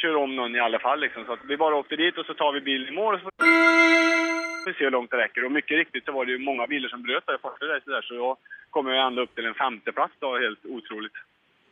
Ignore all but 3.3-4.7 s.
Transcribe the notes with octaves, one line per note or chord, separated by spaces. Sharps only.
E4 F6 C7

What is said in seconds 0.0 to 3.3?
köra om någon i alla fall. Liksom. Så vi bara åkte dit och så tar vi bilen i mål och så får